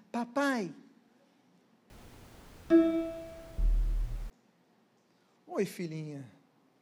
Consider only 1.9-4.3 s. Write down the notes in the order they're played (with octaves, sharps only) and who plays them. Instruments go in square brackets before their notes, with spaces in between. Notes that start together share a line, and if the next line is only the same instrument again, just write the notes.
[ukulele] E4
[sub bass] D#1